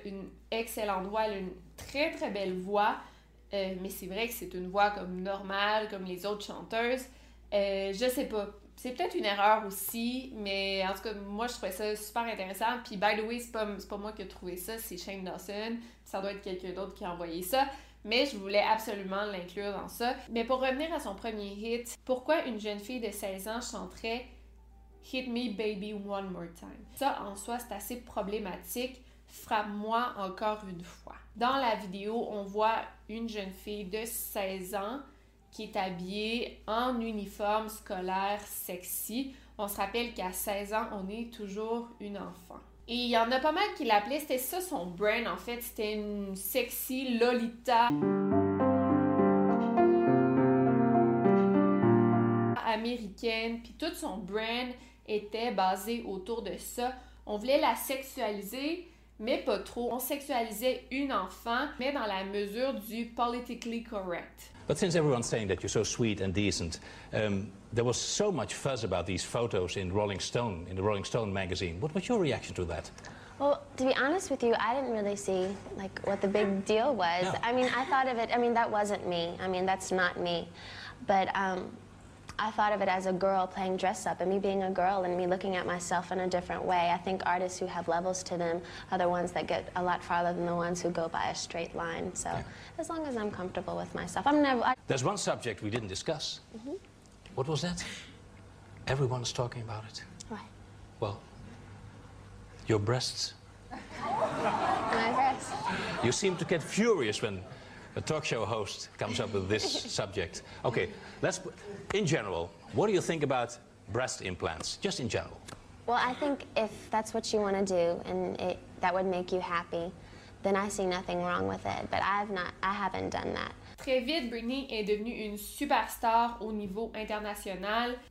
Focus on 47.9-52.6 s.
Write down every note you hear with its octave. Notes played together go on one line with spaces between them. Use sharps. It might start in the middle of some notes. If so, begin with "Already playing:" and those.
Already playing: D3
G3
G2
C4
D3
G3
A#3
F4
C3
C3
A#3
F4
G3
D4
A#2
F4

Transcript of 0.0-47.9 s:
une excellente voix, elle a une très très belle voix, euh, mais c'est vrai que c'est une voix comme normale, comme les autres chanteuses. Euh, je sais pas. C'est peut-être une erreur aussi, mais en tout cas, moi, je trouvais ça super intéressant. Puis, by the way, c'est pas, pas moi qui ai trouvé ça, c'est Shane Dawson. Ça doit être quelqu'un d'autre qui a envoyé ça mais je voulais absolument l'inclure dans ça. Mais pour revenir à son premier hit, pourquoi une jeune fille de 16 ans chanterait Hit Me Baby One More Time? Ça, en soi, c'est assez problématique. Frappe-moi encore une fois. Dans la vidéo, on voit une jeune fille de 16 ans qui est habillée en uniforme scolaire sexy. On se rappelle qu'à 16 ans, on est toujours une enfant. Et il y en a pas mal qui l'appelaient, c'était ça son brand en fait, c'était une sexy Lolita